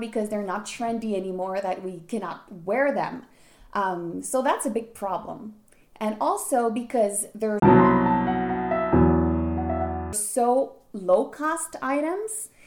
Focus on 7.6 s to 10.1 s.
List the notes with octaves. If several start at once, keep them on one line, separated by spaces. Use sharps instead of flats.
C2 B2 F#3 A5
C6
B5
A5
F#5
F#5
E5
E2 B2 F#3
F#5
E5
F#5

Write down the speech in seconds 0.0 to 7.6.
because they're not trendy anymore that we cannot wear them. Um, so that's a big problem. And also because they're